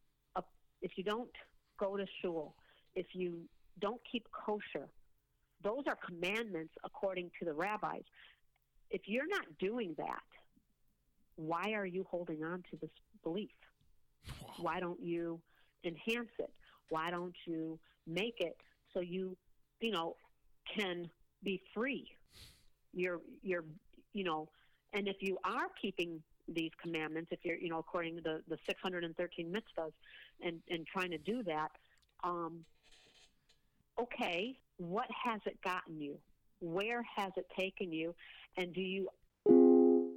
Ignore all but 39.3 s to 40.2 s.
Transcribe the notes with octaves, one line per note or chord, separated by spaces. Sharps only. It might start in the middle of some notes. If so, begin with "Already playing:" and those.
C4 F4 G#4